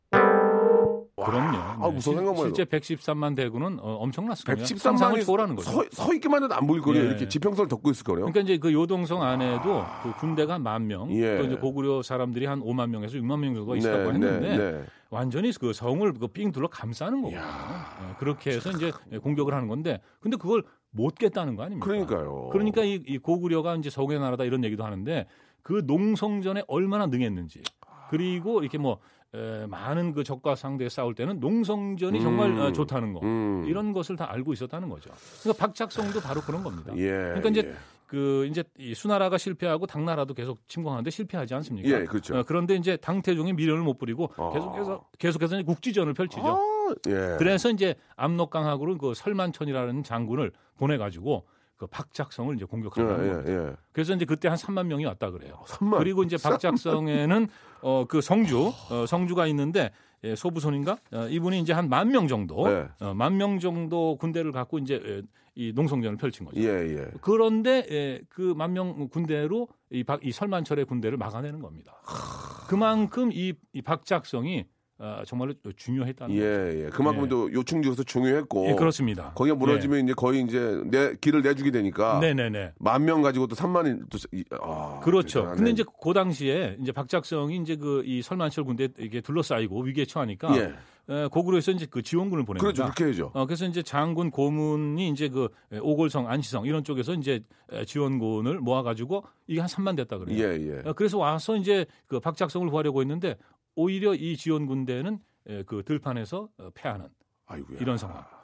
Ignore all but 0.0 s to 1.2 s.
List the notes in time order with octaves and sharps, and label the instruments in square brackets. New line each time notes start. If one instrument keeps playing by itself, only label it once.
[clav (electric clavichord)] G3 B3 C4 [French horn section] G#3 A4 A#4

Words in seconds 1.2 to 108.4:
와, 그럼요. 아 네. 무서운 생각만 해도. 실제 113만 대군은 어. 상상을 113만이 초월하는 거죠. 서, 서 있기만 해도 안 보일 거예요. 예. 이렇게 지평선을 덮고 있을 거예요. 그러니까 이제 그 요동성 안에도 그 군대가 만 명, 예. 또 이제 고구려 사람들이 한 5만 명에서 6만 명 정도가 있었다고 했는데 네. 완전히 그 성을 그삥 둘러 감싸는 거거든요. 어, 그렇게 해서 이제 공격을 하는 건데, 근데 그걸 못 깼다는 거 아닙니까? 그러니까요. 그러니까 이, 이 고구려가 이제 서구의 나라다 이런 얘기도 하는데 그 농성전에 얼마나 능했는지 그리고 이렇게 뭐 에, 많은 그 적과 상대에 싸울 때는 농성전이 정말 어, 좋다는 거 음. 이런 것을 다 알고 있었다는 거죠. 그러니까 박작성도 바로 그런 겁니다. 예. 그러니까 이제 예. 그 이제 이 수나라가 실패하고 당나라도 계속 침공하는데 실패하지 않습니까? 예, 그렇죠. 어, 그런데 이제 당태종이 미련을 못 부리고 아. 계속해서 계속해서 이제 국지전을 펼치죠. 아, 예. 그래서 이제 압록강하고는 그 설만천이라는 장군을 보내 가지고 그 박작성을 이제 예, 공격하는 거예요. 예, 예. 그래서 이제 그때 한 3만 명이 왔다 그래요. 3만. 그리고 이제 박작성에는 어 그 성주 어, 성주가 있는데 예, 소부손인가 어, 이분이 이제 한 만 명 정도 네. 어, 만명 정도 군대를 갖고 이제 예, 이 농성전을 펼친 거죠. 예, 예. 그런데 예, 그 만 명 군대로 이, 박, 이 설만철의 군대를 막아내는 겁니다. 그만큼 이, 이 박작성이 어, 정말로 중요했다는 예, 거죠. 예. 그만큼 예. 또 요충지로서 중요했고. 예, 그렇습니다. 거기가 무너지면 이제 거의 이제 내 길을 내주게 되니까. 네, 네, 네. 만 명 가지고 또 3만이 또 이- 아, 그렇죠. 근데 이제 그 당시에 이제 박작성이 이제 그 이 설만철 군대 이게 둘러싸이고 위기에 처하니까 예. 에, 고구려에서 이제 그 지원군을 보냅니다. 그렇죠. 그렇게 해야죠. 어, 그래서 이제 장군 고문이 이제 그 에, 오골성, 안시성 이런 쪽에서 이제 에, 지원군을 모아가지고 이게 한 3만 됐다 그래요. 예, 예. 어, 그래서 와서 이제 그 박작성을 구하려고 했는데 오히려 이 지원 군대는 에, 그 들판에서 어, 패하는 아이고야. 이런 상황.